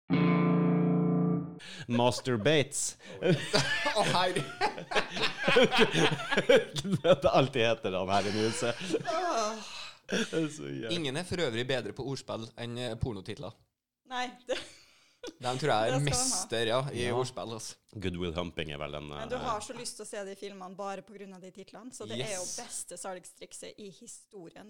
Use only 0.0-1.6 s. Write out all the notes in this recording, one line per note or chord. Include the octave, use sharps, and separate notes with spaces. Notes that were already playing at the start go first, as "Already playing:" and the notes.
F2 D3